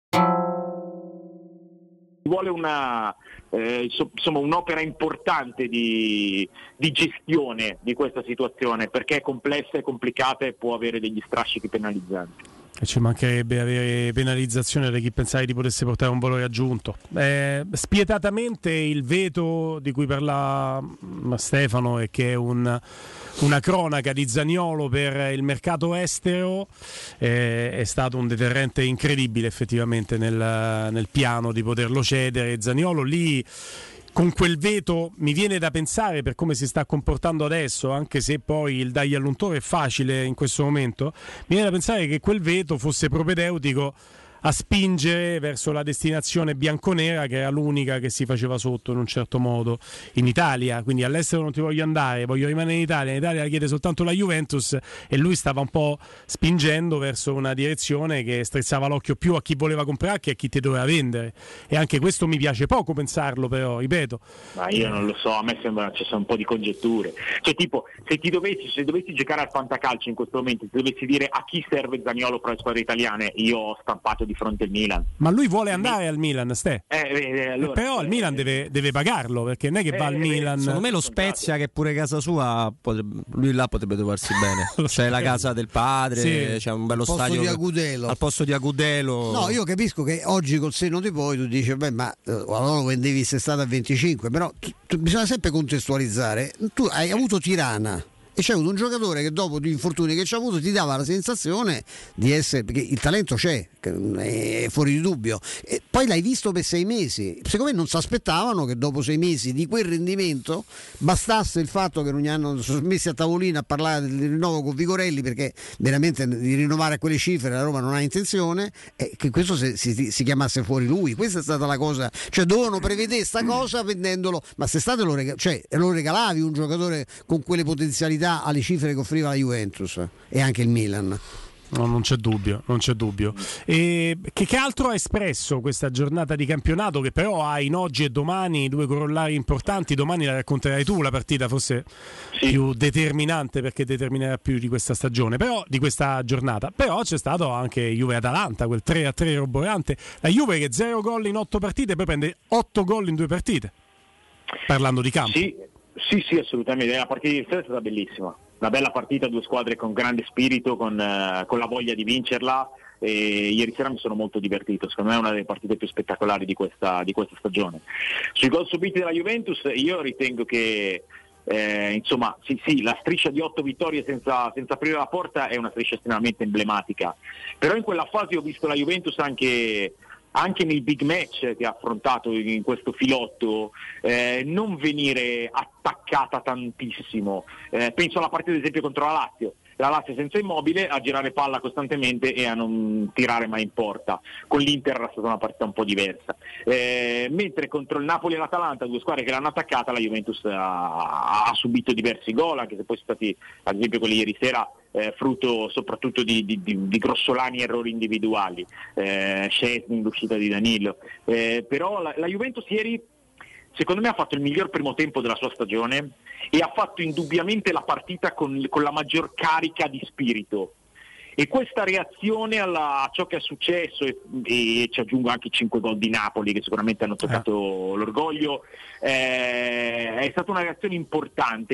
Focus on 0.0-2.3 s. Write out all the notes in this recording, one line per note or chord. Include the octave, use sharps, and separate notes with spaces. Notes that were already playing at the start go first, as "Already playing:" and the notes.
F3 F#3 E4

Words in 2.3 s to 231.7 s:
vuole una, eh, insomma, un'opera importante di, di, gestione di questa situazione, perché è complessa, è complicata e può avere degli strascichi penalizzanti. Ci mancherebbe avere penalizzazione da chi pensava di potesse portare un valore aggiunto. Eh, spietatamente il veto di cui parla mm, Stefano e che è un, una cronaca di Zaniolo per il mercato estero eh, è stato un deterrente incredibile effettivamente nel, nel piano di poterlo cedere. Zaniolo lì con quel veto mi viene da pensare per come si sta comportando adesso, anche se poi il dagli all'untore è facile in questo momento, mi viene da pensare che quel veto fosse propedeutico a spingere verso la destinazione bianconera che era l'unica che si faceva sotto in un certo modo in Italia, quindi all'estero non ti voglio andare, voglio rimanere in Italia, in Italia la chiede soltanto la Juventus e lui stava un po' spingendo verso una direzione che strizzava l'occhio più a chi voleva comprare che a chi ti doveva vendere e anche questo mi piace poco pensarlo però, ripeto. Ma io non lo so, a me sembra ci sono un po' di congetture. Cioè tipo, se ti dovessi, se dovessi giocare al fantacalcio in questo momento, se dovessi dire a chi serve Zaniolo per le squadre italiane, io ho stampato di fronte al Milan. Ma lui vuole andare al Milan, Ste. Eh, eh, eh allora, però il Milan deve, deve, pagarlo perché non è che va al Milan. Secondo me lo Spezia, che è pure casa sua, potrebbe, lui là potrebbe trovarsi bene. C'è la casa del padre, sì. c'è un bello al stadio. Di Agudelo. Al posto di Agudelo. No, io capisco che oggi col senno di poi tu dici, beh, ma eh, allora lo vendevi se è stato a 25, però tu, tu, bisogna sempre contestualizzare. Tu hai avuto Tirana e c'è avuto un giocatore che dopo gli infortuni che ci ha avuto ti dava la sensazione di essere perché il talento c'è è fuori di dubbio. E poi l'hai visto per sei mesi. Secondo me non si aspettavano che dopo sei mesi di quel rendimento bastasse il fatto che non gli hanno messi a tavolino a parlare del rinnovo con Vigorelli perché veramente di rinnovare a quelle cifre la Roma non ha intenzione e che questo si, si, si chiamasse fuori lui. Questa è stata la cosa. Cioè dovevano prevedere questa cosa vendendolo ma se state lo, reg- cioè, lo regalavi un giocatore con quelle potenzialità alle cifre che offriva la Juventus e anche il Milan. No, non c'è dubbio, non c'è dubbio. E che, che, altro ha espresso questa giornata di campionato che però ha in oggi e domani due corollari importanti? Domani la racconterai tu la partita forse sì. più determinante perché determinerà più di questa stagione, però di questa giornata. Però c'è stato anche Juve-Atalanta, quel 3-3 roboante. La Juve che 0 gol in 8 partite poi prende 8 gol in 2 partite. Parlando di campo. Sì, sì, sì, assolutamente. La partita di sera è stata bellissima. Una bella partita, due squadre con grande spirito, con, eh, con la voglia di vincerla. E ieri sera mi sono molto divertito, secondo me è una delle partite più spettacolari di questa, di questa stagione. Sui gol subiti della Juventus io ritengo che eh, insomma sì, sì, la striscia di otto vittorie senza, senza, aprire la porta è una striscia estremamente emblematica, però in quella fase ho visto la Juventus anche anche nei big match che ha affrontato in questo filotto, eh, non venire attaccata tantissimo. Eh, penso alla partita ad esempio contro la Lazio. La Lazio senza immobile a girare palla costantemente e a non tirare mai in porta. Con l'Inter era stata una partita un po' diversa. Eh, mentre contro il Napoli e l'Atalanta, due squadre che l'hanno attaccata, la Juventus ha, ha subito diversi gol, anche se poi sono stati, ad esempio quelli ieri sera, eh, frutto soprattutto di, di, di, di, grossolani errori individuali, eh, Scesni, l'uscita di Danilo. Eh, però la, la Juventus ieri secondo me ha fatto il miglior primo tempo della sua stagione e ha fatto indubbiamente la partita con, con la maggior carica di spirito e questa reazione alla, a ciò che è successo e, e, ci aggiungo anche i 5 gol di Napoli che sicuramente hanno toccato eh. l'orgoglio eh, è stata una reazione importante.